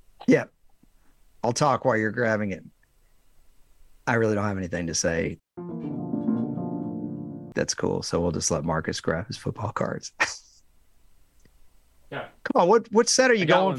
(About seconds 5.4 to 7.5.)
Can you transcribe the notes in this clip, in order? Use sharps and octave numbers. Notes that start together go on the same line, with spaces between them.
F3
E3 A#3
D3
B2
F3
A#2 D4
A2
A#2 A#3
B2
D3
B2 F3
D4
A2
A#3
D3
F3
D4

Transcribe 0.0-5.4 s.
Yeah. I'll talk while you're grabbing it. I really don't have anything to say.